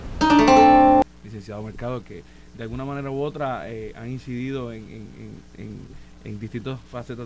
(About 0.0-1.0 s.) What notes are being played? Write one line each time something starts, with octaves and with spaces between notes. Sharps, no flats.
D#4
D4
A3
C4
A4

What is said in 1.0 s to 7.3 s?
licenciado Mercado que de alguna manera u otra eh, han incidido en, en, en, en- en distintas facetas